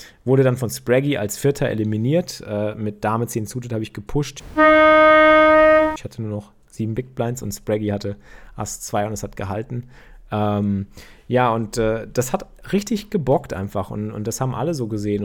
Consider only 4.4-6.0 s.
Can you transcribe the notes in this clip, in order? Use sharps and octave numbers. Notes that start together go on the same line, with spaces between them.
D#4